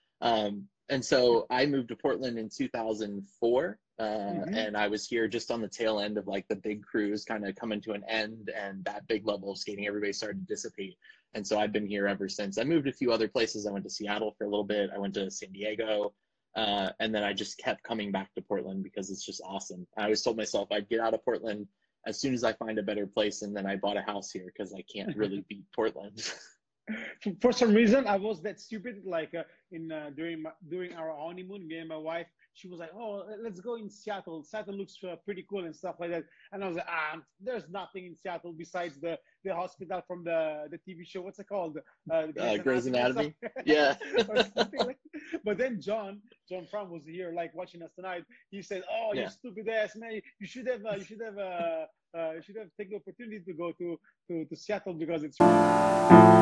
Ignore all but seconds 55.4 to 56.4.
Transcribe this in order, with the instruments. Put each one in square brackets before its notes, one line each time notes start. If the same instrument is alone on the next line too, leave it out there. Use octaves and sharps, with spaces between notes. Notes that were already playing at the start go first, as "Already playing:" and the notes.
Already playing: [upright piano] A2 F3 D4 F4
A2 F3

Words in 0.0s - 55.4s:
Um, and so I moved to Portland in 2004. Uh, mm-hmm. And I was here just on the tail end of like the big cruise kind of coming to an end and that big level of skating, everybody started to dissipate. And so I've been here ever since. I moved a few other places. I went to Seattle for a little bit. I went to San Diego. Uh, and then I just kept coming back to Portland because it's just awesome. I always told myself I'd get out of Portland as soon as I find a better place, and then I bought a house here because I can't really beat Portland. For some reason, I was that stupid. Like uh, in uh, during my, during our honeymoon, me and my wife, she was like, "Oh, let's go in Seattle. Seattle looks uh, pretty cool and stuff like that." And I was like, "Ah, there's nothing in Seattle besides the the hospital from the the TV show. What's it called? Uh, Grey's, uh, Grey's Anatomy. yeah. like. But then John John Frum was here, like watching us tonight. He said, "Oh, yeah. you stupid ass man! You should have uh, you should have." Uh, uh, you should have taken the opportunity to go to, to, to Seattle because it's